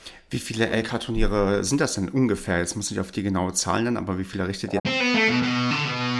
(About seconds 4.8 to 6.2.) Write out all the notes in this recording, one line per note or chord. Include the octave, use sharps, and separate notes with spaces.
C4
B3
A3
B2
B2
D3
B2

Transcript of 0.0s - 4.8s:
Wie viele LK-Turniere sind das denn ungefähr? Jetzt muss ich auf die genaue Zahlen nennen, aber wie viele richtet ja.